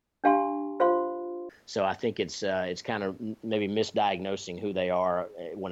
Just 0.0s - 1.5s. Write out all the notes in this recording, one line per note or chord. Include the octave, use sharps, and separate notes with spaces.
D4 G4 F5 A5 C6
F4 C5 F5 C6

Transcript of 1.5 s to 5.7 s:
So I think it's uh, it's kind of maybe misdiagnosing who they are uh, when